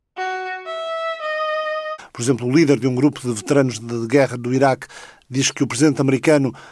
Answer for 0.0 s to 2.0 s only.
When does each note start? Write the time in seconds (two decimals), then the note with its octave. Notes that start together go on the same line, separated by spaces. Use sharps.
0.17 F#4
0.66 E5
1.22 D#5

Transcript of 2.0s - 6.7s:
Por exemplo, o líder de um grupo de veteranos de guerra do Iraque diz que o presidente americano